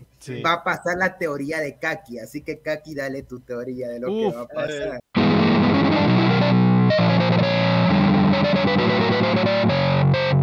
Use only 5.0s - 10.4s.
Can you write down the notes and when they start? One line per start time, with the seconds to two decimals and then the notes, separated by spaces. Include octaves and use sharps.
5.17 G2 E3 G#3 B3
5.40 A#3
5.62 B3
5.74 C#4
5.84 C#4
5.91 D#4
5.96 D4
6.07 B2 F#3 D#4
6.18 E4
6.30 A#4
6.41 D5
6.90 D#5
6.98 A#2 F3 D5
7.09 C#5
7.20 C5
7.32 C5
7.39 D5
7.43 C#5
7.88 F2 D3 G3
8.33 C#5
8.44 D5
8.56 C#5
8.67 B4
8.78 A2 F#3 B4
8.90 B4
9.01 A#4
9.12 B4
9.23 C5
9.36 C#5
9.46 D5
9.69 F#2 C#3 C#5
10.14 C5